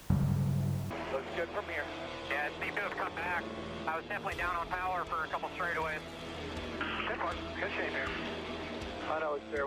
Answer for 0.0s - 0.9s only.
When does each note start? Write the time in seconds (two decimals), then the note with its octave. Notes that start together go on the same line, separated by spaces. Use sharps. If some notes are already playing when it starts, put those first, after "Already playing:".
0.10 G2 C#3 F#3 G3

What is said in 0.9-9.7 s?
Looks good from here. Yeah, it seemed to have come back. I was definitely down on power for a couple straightaways. Good one. Good shape here. I know it's there.